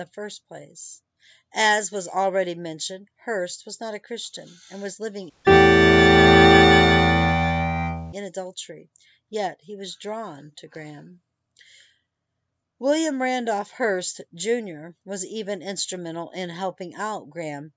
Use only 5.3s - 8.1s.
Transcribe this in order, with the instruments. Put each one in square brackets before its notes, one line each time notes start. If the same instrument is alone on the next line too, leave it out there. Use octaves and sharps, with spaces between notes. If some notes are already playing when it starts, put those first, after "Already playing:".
[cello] E2 G5 [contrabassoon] A2 [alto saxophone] G4 [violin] F#5 A6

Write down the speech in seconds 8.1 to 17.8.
in adultery, yet he was drawn to Graham. William Randolph Hearst, Jr. was even instrumental in helping out Graham